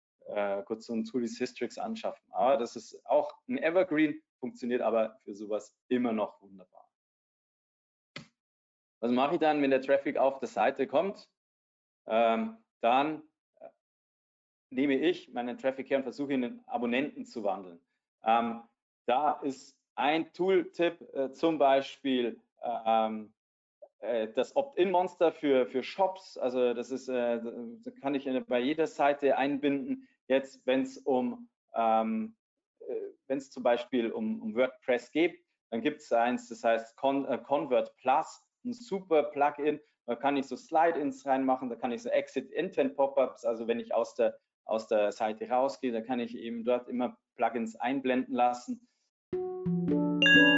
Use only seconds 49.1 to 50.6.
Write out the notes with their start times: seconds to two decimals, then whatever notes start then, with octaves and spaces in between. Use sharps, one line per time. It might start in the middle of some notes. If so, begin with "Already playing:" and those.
49.33 F#4
49.66 F3
49.88 D4 A4
50.22 C#5 G#6 F7
50.34 C#4 D4 B4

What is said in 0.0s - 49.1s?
äh, kurz so ein Tool wie Systrix anschaffen. Aber das ist auch ein Evergreen, funktioniert aber für sowas immer noch wunderbar. Was mache ich dann, wenn der Traffic auf der Seite kommt? Ähm, dann äh, nehme ich meinen Traffic her und versuche ihn in Abonnenten zu wandeln. Ähm, da ist ein Tooltip äh, zum Beispiel ähm, äh, das Opt-in-Monster für, für Shops. Also das ist, äh, das kann ich bei jeder Seite einbinden. Jetzt, wenn es um, ähm, äh, wenn es zum Beispiel um, um, WordPress geht, dann gibt es eins, das heißt Con äh, Convert Plus, ein super Plugin. Da kann ich so Slide-ins reinmachen, da kann ich so Exit-Intent-Pop-ups, also wenn ich aus der, aus der Seite rausgehe, da kann ich eben dort immer Plugins einblenden lassen.